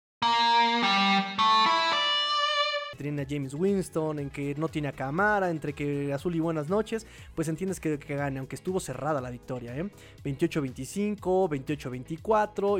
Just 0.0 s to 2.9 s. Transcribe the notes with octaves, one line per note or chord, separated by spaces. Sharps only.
A#3
G3
A3
E4
D5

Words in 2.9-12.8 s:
tiene a James Winston, en que no tiene a Camara, entre que azul y buenas noches, pues entiendes que, gane, aunque estuvo cerrada la victoria. ¿eh? 28-25, 28-24,